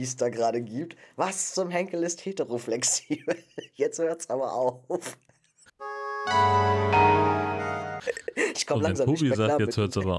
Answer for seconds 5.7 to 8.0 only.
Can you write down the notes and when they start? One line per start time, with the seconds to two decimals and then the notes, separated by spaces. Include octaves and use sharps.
5.80 G#4 C#5
6.27 G2 C#3 A3 F#5 B5
6.92 D#3 G#4 A#4 F#5 A#5 D#7
7.59 D#5 F5 F#5